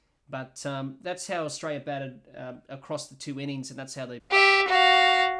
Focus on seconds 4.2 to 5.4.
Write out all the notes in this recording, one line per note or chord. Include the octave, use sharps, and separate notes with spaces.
G4 E5
F#4 F5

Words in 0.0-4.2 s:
But um, that's how Australia batted uh, across the two innings, and that's how they